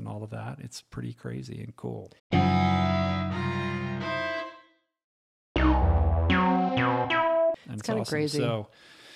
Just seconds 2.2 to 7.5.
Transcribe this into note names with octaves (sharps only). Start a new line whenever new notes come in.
F#2 C#3 F3 D#4 E4 E5 F#5
C2 G#2 F4 A#5
D#4 E4 C5
C2 D#4
E2
F#3 C4
B2
E4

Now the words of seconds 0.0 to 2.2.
and all of that, it's pretty crazy and cool.